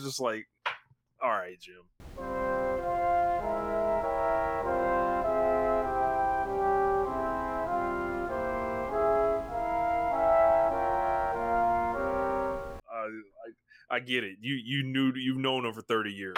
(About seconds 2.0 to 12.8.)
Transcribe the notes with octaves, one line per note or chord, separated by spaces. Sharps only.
G3 C4 F4 C5
F4 C5 F5
G#3 E4 A#4 E5
E4 A#4 C#5 E5 G5
G3 C4 F4 C5 F5
C4 F4 G#4 E5
E4 G4 C5 G5
G3 C#4 G4
C4 E4 G#4 C5 E5
G3 C4 F4
A#3 E4 G4 C5
C#4 E4 G#4 E5
E4 A#4 F5
C#4 E4 A#4 E5 G5
F4 A#4 C#5 E5 G5
A#3 F4 A#4 F5
G3 C4 G4 A#4 C#5